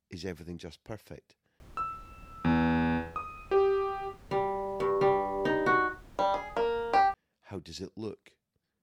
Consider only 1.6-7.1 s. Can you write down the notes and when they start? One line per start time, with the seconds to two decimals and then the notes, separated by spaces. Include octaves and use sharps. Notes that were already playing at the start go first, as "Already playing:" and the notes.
1.77 E6
2.44 E2
3.16 D#6
3.51 G4
4.31 G3
4.80 G2
5.01 G3
5.45 D#4
5.66 F#4
6.19 G3
6.34 G#4
6.56 A#3
6.93 G4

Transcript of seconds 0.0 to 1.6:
Is everything just perfect?